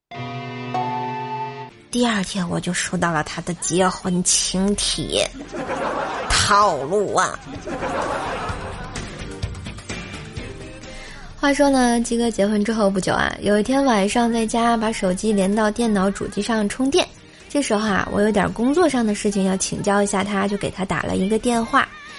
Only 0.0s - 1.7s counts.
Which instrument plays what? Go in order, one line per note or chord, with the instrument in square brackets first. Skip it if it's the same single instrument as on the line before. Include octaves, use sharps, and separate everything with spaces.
[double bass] B2 [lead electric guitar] G#4 F5
[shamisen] F#4 [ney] A5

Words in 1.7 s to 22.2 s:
第二天我就收到了他的结婚请帖，套路啊！话说呢，鸡哥结婚之后不久啊，有一天晚上在家把手机连到电脑主机上充电。这时候啊，我有点工作上的事情要请教一下他，就给他打了一个电话。